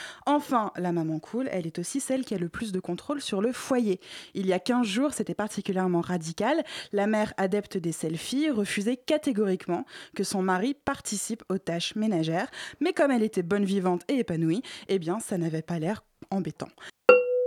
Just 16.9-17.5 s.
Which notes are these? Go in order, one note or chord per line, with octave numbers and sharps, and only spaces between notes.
B4